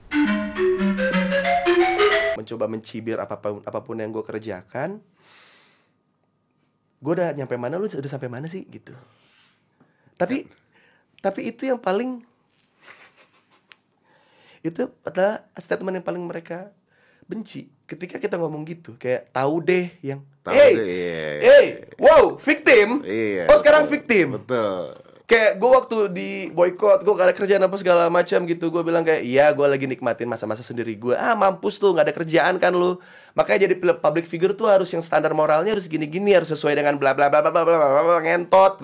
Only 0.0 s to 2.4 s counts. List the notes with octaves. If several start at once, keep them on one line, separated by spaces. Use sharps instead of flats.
D4
G#3
F#4
G3
C5
F#3
C#5
F5
F4
F#5
G#4
E5